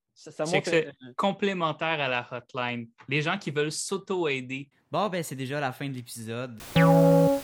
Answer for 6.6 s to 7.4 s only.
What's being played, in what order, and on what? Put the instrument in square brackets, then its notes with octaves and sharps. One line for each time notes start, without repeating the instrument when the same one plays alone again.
[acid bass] E3 [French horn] C#4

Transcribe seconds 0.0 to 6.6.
ça, ça montre. un- Complémentaire à la hotline. Les gens qui veulent s'auto-aider. Bon, ben c'est déjà la fin de l'épisode.